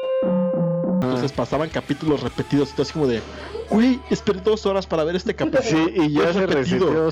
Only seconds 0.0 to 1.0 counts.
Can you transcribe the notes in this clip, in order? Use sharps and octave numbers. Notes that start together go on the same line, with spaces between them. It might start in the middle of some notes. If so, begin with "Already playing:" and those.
Already playing: C5
F#3
E3
F#3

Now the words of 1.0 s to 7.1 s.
entonces pasaban capítulos repetidos, y así como de, güey, esperé dos horas para ver este capítulo. Sí, y ya se repetido.